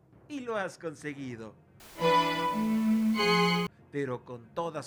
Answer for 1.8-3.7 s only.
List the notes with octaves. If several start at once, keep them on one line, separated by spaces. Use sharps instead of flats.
E3 D4 B4 B5
A3
F3 G#4 C6 F#6 C#7